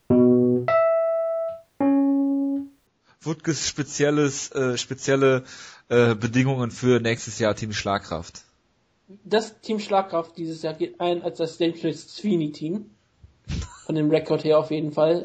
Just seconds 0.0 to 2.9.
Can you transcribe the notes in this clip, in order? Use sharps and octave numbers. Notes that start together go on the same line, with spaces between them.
B2
E5
C#4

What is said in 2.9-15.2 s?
Wutges spezielles, äh, spezielle äh, Bedingungen für nächstes Jahr Team Schlagkraft. Das Team Schlagkraft dieses Jahr geht ein als das James Sweeney Team. Von dem Rekord her auf jeden Fall.